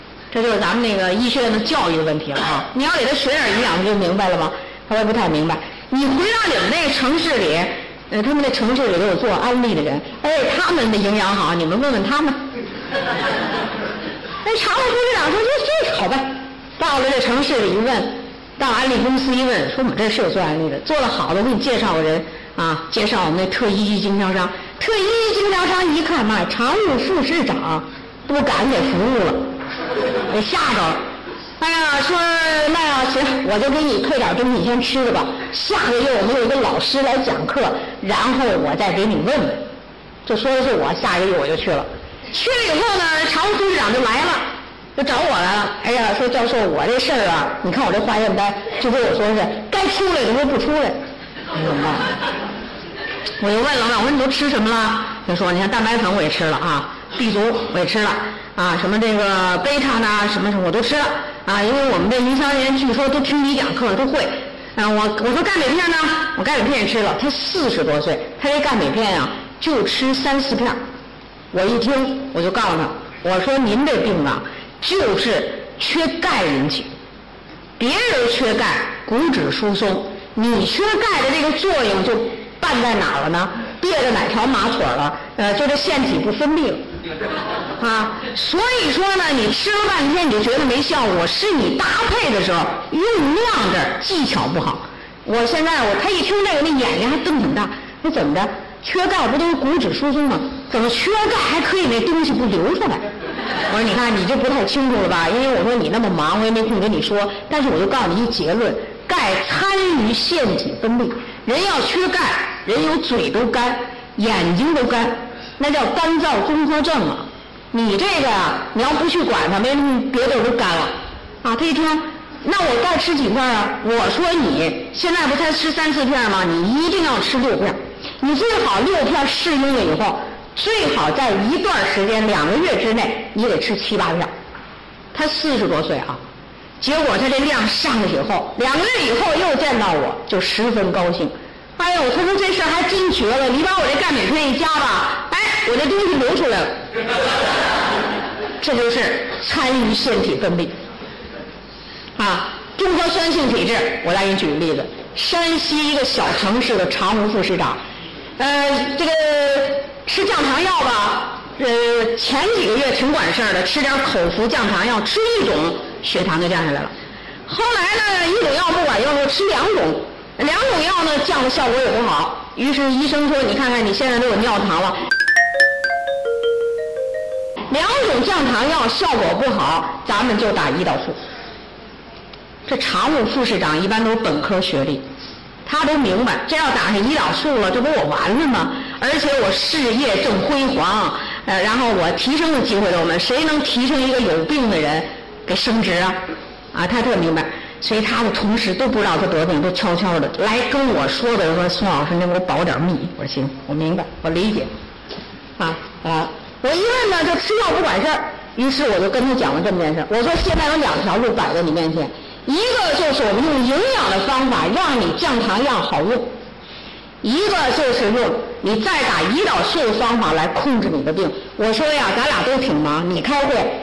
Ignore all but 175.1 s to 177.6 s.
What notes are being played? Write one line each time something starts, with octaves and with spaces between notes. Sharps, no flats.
G6
G#6
A6
F5 A#6
C#5
A6
C#5
G6
F5
C#5
A#4
A#4
A#4
D#5
C5
D#5
C5